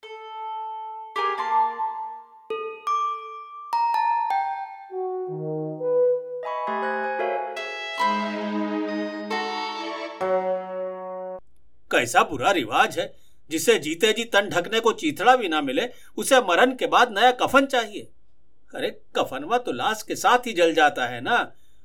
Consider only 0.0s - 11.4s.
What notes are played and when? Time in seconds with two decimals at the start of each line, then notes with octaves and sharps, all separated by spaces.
0.03 A4
1.16 G4 G#4 A#4 G#5
1.38 A#3 A5 C6
2.50 A4
2.87 D6
3.73 A#5
3.94 A5
4.30 G5
4.93 F#4
5.30 D#3
5.81 B4
6.43 D#5 E5 G#5 B5 C#6
6.67 A3 G4 E5 G#5 C6 G#6
6.82 C5 F#6 G#6 A#6
7.04 C5 G#5
7.19 F#4 A4 A#4 C#5 E5 F5
7.57 G#4 E5
7.98 G#3 D#4 C5 B5 C6
8.88 D#5
9.31 F#4 A4 A#5 C6 C#6
9.73 E4 D5 C#6
10.21 F#3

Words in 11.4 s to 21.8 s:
कैसा बुरा रिवाज है। जिसे जीते जी तन ढकने को चीथड़ा भी ना मिले, उसे मरण के बाद नया कफन चाहिए। अरे कफनवा तो लाश के साथ ही जल जाता है ना।